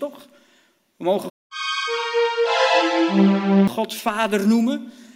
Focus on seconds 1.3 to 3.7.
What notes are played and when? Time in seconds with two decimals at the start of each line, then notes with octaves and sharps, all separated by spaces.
1.50 C#6 D#6 G6
1.86 A#4
2.42 C5 E5 F5 G#5 A5 B5
2.73 E4
3.07 G3